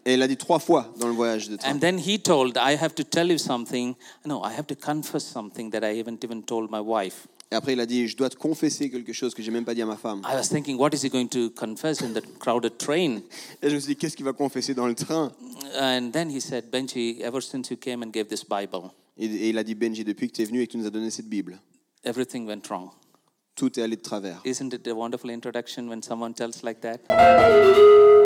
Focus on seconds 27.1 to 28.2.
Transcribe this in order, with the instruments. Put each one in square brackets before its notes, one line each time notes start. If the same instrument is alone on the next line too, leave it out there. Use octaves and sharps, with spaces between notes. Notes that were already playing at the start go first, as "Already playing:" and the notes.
Already playing: [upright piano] E5
[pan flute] C5 [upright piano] F5
[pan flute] A#4 [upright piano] E5
[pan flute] G#4
G4
G#4